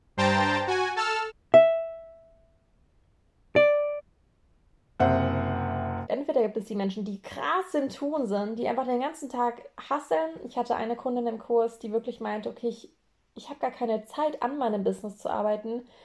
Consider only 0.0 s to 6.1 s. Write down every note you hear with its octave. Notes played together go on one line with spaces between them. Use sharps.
G2 C5 G5 A5 A#5 A6
F#4 G#5
A4 A5 E6 F6
E5
D5
F#1 C3 C5 E5 F#5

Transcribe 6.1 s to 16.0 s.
Entweder gibt es die Menschen, die krass im Tun sind, die einfach den ganzen Tag hasseln. Ich hatte eine Kundin im Kurs, die wirklich meinte, okay, ich, ich habe gar keine Zeit, an meinem Business zu arbeiten,